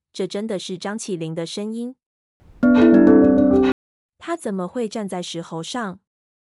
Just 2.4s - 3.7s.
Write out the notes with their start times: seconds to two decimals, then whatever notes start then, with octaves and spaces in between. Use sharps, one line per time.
2.63 B3 D4
2.77 E4 A4
2.92 G3 D4
3.07 C4 A4
3.22 D4
3.37 D4
3.51 G4